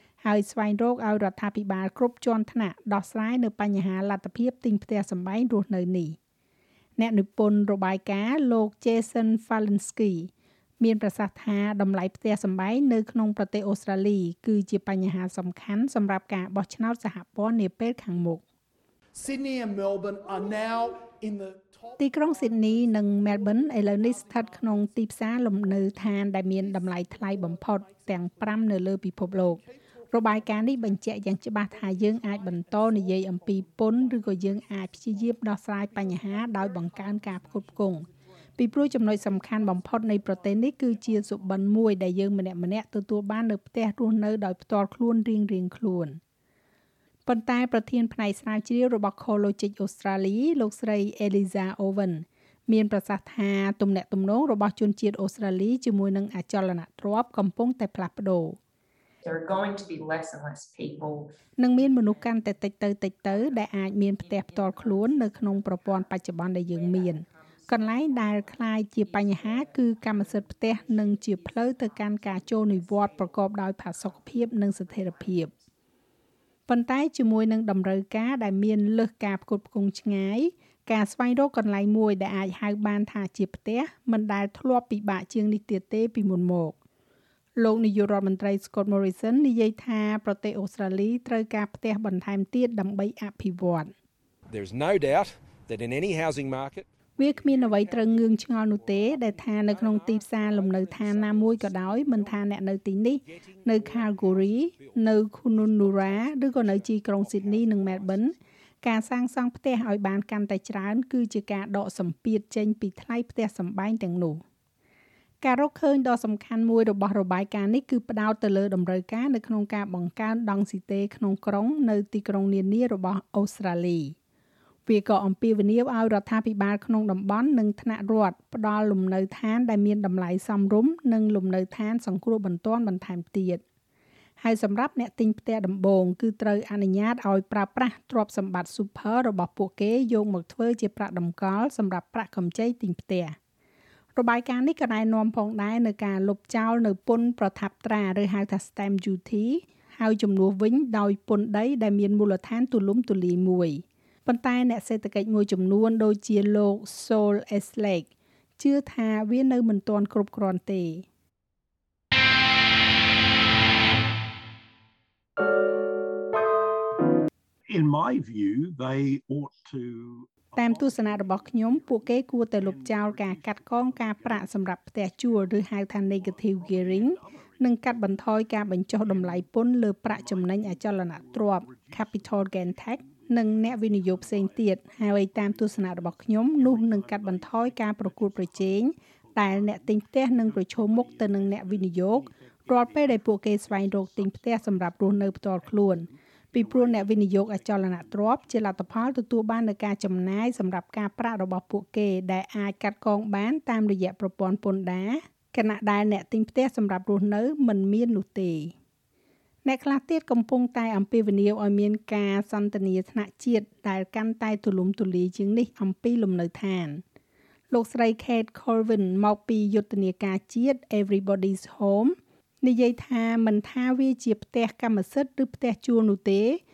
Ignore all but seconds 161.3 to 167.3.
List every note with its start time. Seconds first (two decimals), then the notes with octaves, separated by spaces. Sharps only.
162.13 A2 C4
165.37 G#3 F#4 A4 C#5 D5 F6
166.33 A4 E5 C6 D#6 G6
166.99 D#3 F3 B3 C#4 D#4 F4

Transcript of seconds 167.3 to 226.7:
In my view they ought to តាមទស្សនៈរបស់ខ្ញុំពួកគេគួរតែលុបចោលការកាត់កងការប្រាក់សម្រាប់ផ្ទះជួលឬហៅថា negative gearing និងកាត់បន្ថយការបញ្ចុះតម្លៃពន្ធលើប្រាក់ចំណេញអចលនទ្រព្យ capital gain tax និងអ្នកវិនិយោគផ្សេងទៀតហើយតាមទស្សនៈរបស់ខ្ញុំនោះនឹងកាត់បន្ថយការប្រកួតប្រជែងដែលអ្នកទិញផ្ទះនឹងប្រឈមមុខទៅនឹងអ្នកវិនិយោគរាល់ពេលដែលពួកគេស្វែងរកទិញផ្ទះសម្រាប់រស់នៅផ្ទាល់ខ្លួនពីព្រោះអ្នកវិនិយោគអចលនទ្រព្យជាលទ្ធផលទទួលបាននូវការចំណាយសម្រាប់ការប្រាក់របស់ពួកគេដែលអាចកាត់កងបានតាមរយៈប្រព័ន្ធពន្ធដារខណៈដែលអ្នកទិញផ្ទះសម្រាប់រស់នៅមិនមាននោះទេអ្នកខ្លះទៀតកំពុងតែអំពាវនាវឲ្យមានការសន្ទនាថ្នាក់ជាតិដែលកាន់តែទូលំទូលាយជាងនេះអំពីលំនៅឋាន លោកស្រី Kate Colvin មកពីយុទ្ធនាការជាតិ Everybody's Home និយាយថាមិនថាវាជាផ្ទះកម្មសិទ្ធិឬផ្ទះជួលនោះទេ